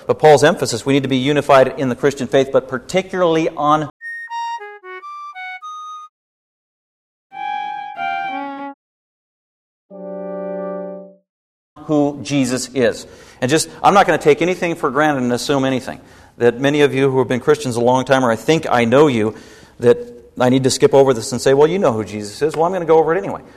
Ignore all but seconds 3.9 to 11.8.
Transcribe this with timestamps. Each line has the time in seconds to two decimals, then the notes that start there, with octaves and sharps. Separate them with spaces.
4.02 A#6
4.29 A#5
4.59 G#4
4.82 F#4
5.01 D6
5.34 F#5
5.62 D#6
7.33 G5 G#5
7.97 F5 G5
8.32 C#4
9.92 F#3 D4 G4 C5 D5